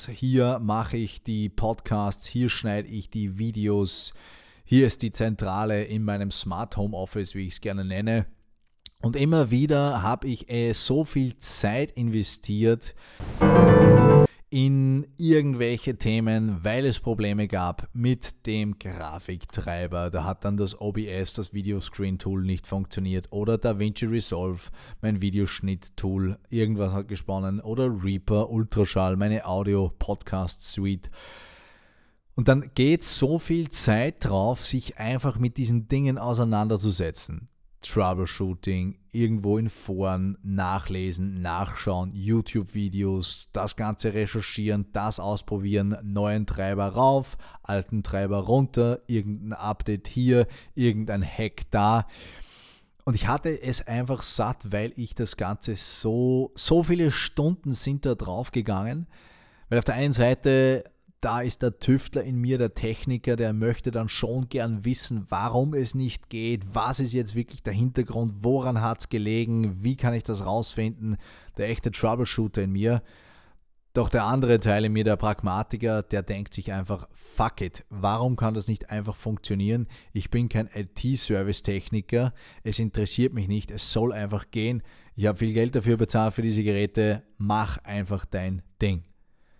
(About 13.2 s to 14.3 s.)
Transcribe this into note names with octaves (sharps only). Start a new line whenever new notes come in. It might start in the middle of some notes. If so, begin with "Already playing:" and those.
G#1 D#2 G3 B4
A#2 F3 A3 C4 G4
G1 G2 A3 C4 B4 A6
A2 C#3 E3 A3 E4
B3 A4
D3 C4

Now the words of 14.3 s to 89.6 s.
in irgendwelche Themen, weil es Probleme gab mit dem Grafiktreiber. Da hat dann das OBS, das Videoscreen-Tool, nicht funktioniert. Oder DaVinci Resolve, mein Videoschnitt-Tool, irgendwas hat gesponnen. Oder Reaper, Ultraschall, meine Audio-Podcast-Suite. Und dann geht so viel Zeit drauf, sich einfach mit diesen Dingen auseinanderzusetzen. Troubleshooting, irgendwo in Foren nachlesen, nachschauen, YouTube-Videos, das Ganze recherchieren, das ausprobieren, neuen Treiber rauf, alten Treiber runter, irgendein Update hier, irgendein Hack da. Und ich hatte es einfach satt, weil ich das Ganze so, so viele Stunden sind da drauf gegangen. Weil auf der einen Seite da ist der Tüftler in mir, der Techniker, der möchte dann schon gern wissen, warum es nicht geht, was ist jetzt wirklich der Hintergrund, woran hat es gelegen, wie kann ich das rausfinden, der echte Troubleshooter in mir. Doch der andere Teil in mir, der Pragmatiker, der denkt sich einfach, fuck it, warum kann das nicht einfach funktionieren? Ich bin kein IT-Service-Techniker, es interessiert mich nicht, es soll einfach gehen. Ich habe viel Geld dafür bezahlt für diese Geräte, mach einfach dein Ding.